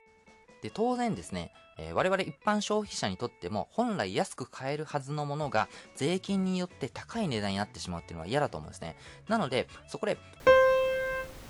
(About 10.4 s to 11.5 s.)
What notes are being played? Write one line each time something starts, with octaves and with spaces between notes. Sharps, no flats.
C5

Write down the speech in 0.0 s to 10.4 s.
で、当然ですね、え、我々一般消費者にとっても本来安く買えるはずのものが税金によって高い値段になってしまうっていうのは嫌だと思うんですね。なので、そこで